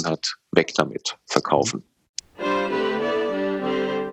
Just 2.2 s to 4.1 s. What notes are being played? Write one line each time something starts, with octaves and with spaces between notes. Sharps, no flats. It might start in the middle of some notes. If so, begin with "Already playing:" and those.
G3 D4 F4 C5
D3 A3 C4 G4 B4
B3 E4 A4 D5
G3 D4 G4
D3 G3 C4 G4 C5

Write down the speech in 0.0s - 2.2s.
hat, weg damit, verkaufen.